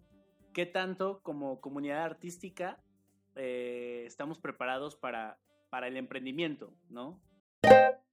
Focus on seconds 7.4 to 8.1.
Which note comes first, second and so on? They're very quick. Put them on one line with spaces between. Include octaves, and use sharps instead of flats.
D#5 G5 C5